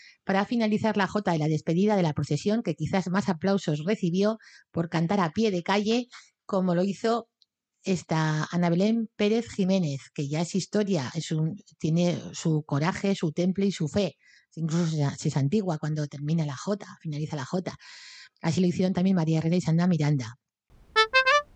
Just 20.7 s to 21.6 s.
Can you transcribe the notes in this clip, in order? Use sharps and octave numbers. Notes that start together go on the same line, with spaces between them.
A4
C5
C5
D5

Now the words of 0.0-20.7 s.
Para finalizar la jota de la despedida de la procesión, que quizás más aplausos recibió por cantar a pie de calle, como lo hizo esta Ana Belén Pérez Jiménez, que ya es historia, es tiene su coraje, su temple y su fe. Incluso se, se santigua cuando termina la jota, finaliza la jota. Así lo hicieron también María Herrera y Sandra Miranda